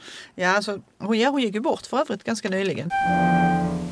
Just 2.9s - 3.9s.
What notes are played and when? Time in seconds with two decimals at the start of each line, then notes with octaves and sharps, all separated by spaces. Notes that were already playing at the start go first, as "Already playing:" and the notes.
Already playing: G5
3.03 E2 D3 F3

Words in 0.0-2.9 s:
Ja, alltså, hon, ja, hon gick ju bort för övrigt ganska nyligen.